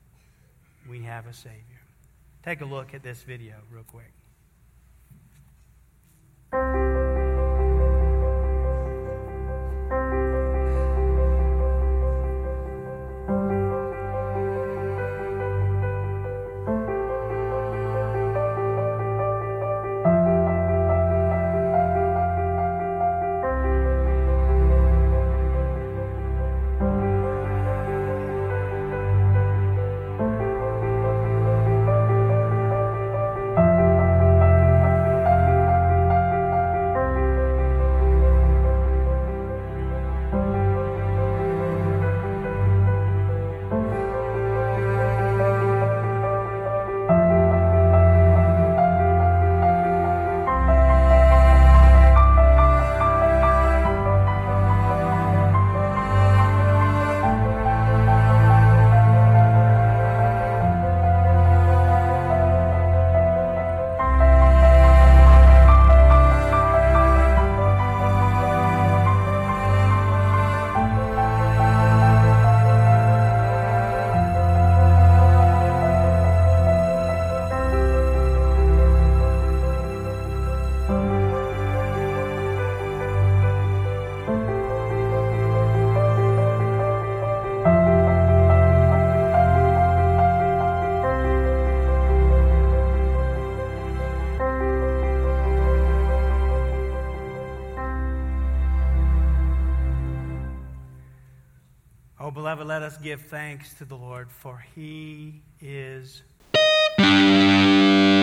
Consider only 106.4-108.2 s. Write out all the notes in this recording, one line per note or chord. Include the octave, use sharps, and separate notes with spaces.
D#5
G3 D4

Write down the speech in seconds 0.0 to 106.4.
We have a Savior. Take a look at this video, real quick. Give thanks to the Lord, for he is